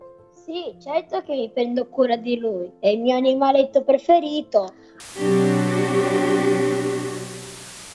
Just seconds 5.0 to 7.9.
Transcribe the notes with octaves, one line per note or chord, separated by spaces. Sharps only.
B2 F#3 C4 D4 F#4 G4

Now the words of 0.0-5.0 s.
Sì, certo che mi prendo cura di lui, è il mio animaletto preferito.